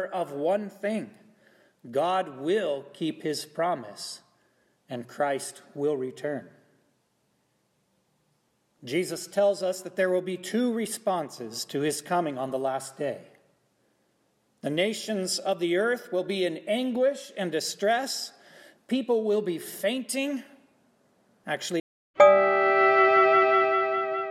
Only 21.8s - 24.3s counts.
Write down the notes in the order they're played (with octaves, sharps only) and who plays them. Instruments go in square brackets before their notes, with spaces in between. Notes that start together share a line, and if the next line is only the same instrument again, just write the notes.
[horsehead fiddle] G4 E5 [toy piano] D5 G#5 D#6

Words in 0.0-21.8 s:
of one thing God will keep his promise and Christ will return. Jesus tells us that there will be two responses to his coming on the last day. The nations of the earth will be in anguish and distress. People will be fainting. Actually,